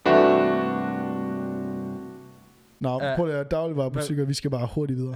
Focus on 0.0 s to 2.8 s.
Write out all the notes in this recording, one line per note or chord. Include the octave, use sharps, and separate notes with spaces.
G2 C3 E3 A3 D4 F#4 E5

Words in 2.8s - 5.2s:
Nå, Ja. prøv at dagligvarerbutikker, vi skal bare hurtigt videre.